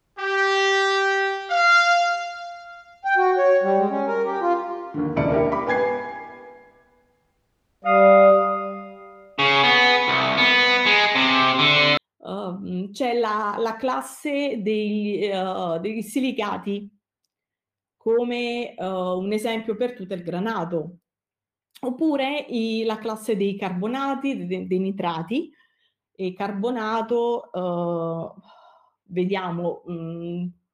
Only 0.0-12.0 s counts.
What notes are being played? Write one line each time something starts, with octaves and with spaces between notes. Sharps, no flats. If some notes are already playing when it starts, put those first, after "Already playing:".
G4
F5
G5
F#4
C#5
G3
G#3
C#4
A#4
G4
F4
D#2 D3
D#1 C#2 D4 E4 D5 C#7
E4 G4 A#4
B5 D6
B3 G5 G#5 G#6 C7
G3 F5 D#6
C#3
B3
C2
B3
G#3
C3
D3